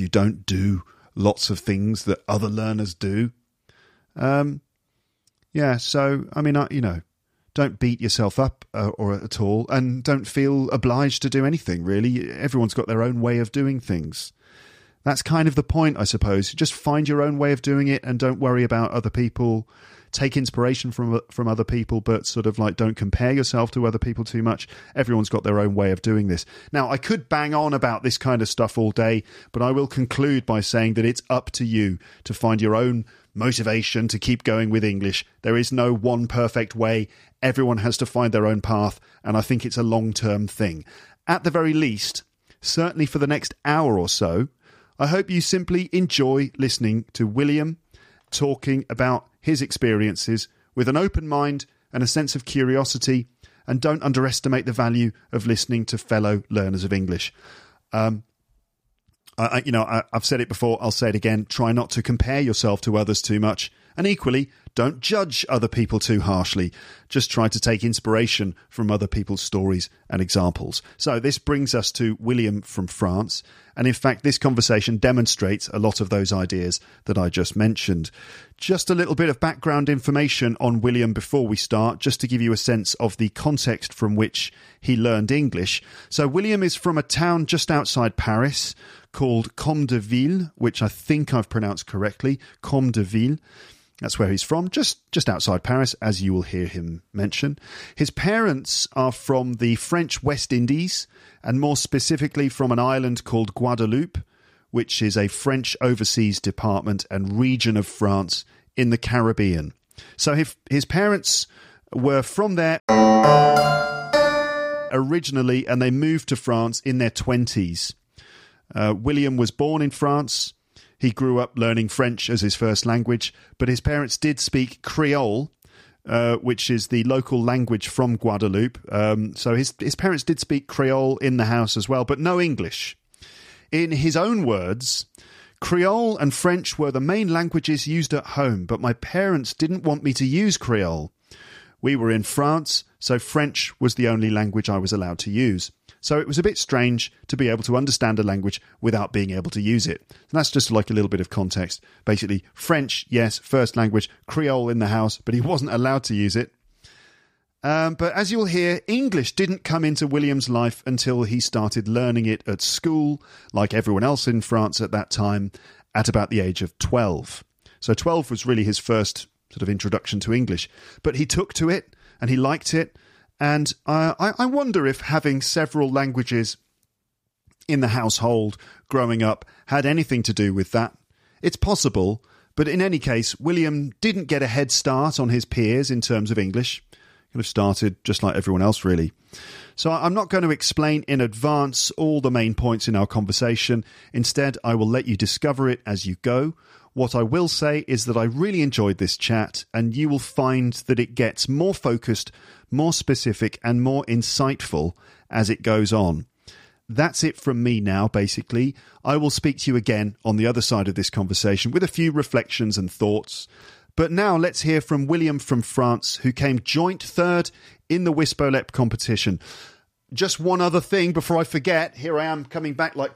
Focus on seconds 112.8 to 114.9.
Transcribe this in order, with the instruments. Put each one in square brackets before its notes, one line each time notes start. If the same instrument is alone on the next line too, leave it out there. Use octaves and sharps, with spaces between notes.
[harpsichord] A2
D3
F5
D4